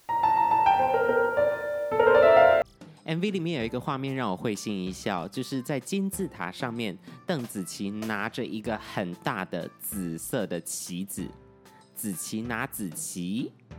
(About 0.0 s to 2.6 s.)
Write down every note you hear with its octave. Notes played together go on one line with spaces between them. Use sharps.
A#5
A5
A#5
A5
G5
C5
A#4
A#4
D5
A4
A#4
C5
D5
E5
F5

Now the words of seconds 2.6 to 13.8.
MV 里面有一个画面让我会心一笑，就是在金字塔上面，邓紫棋拿着一个很大的紫色的旗子，紫棋拿紫棋，